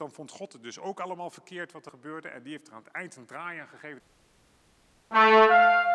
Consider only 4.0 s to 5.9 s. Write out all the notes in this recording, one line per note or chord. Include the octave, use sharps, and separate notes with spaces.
A3
F5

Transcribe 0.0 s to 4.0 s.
dan vond God het dus ook allemaal verkeerd wat er gebeurde. En die heeft er aan het eind een draai aan gegeven